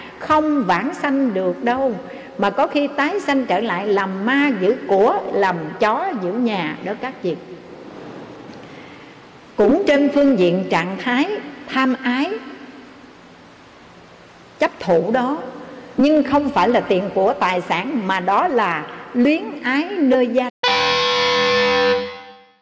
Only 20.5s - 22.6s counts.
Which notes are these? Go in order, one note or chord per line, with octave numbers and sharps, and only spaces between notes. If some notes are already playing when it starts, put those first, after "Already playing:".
B4 G5